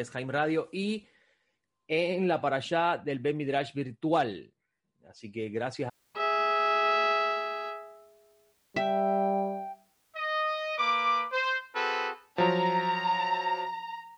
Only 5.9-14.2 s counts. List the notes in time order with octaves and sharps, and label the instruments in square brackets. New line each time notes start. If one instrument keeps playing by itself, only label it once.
[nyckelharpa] G#4 E5
[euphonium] G3 [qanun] E5 [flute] G5
[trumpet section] D#5
A#3 B4 D6
C5
C4 F#4 G#4 A4 B4
[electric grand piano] F3 F#3 [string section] A#5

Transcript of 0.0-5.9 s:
Skype Radio y en la Parashá del Bemidrash virtual. Así que gracias